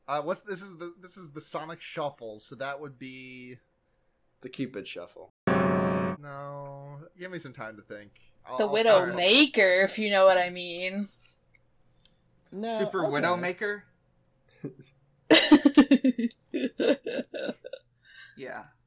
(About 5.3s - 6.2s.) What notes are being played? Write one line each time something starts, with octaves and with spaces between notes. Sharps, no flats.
G1 C3 F#3 G#3 C#5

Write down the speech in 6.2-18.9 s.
no. Give me some time to think. I'll- The I'll- Widow. Maker, if you know what I mean. No, Super okay. Widowmaker? Yeah.